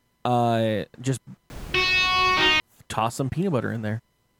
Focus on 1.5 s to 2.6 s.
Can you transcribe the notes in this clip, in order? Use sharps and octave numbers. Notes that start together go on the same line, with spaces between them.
F#4
D#4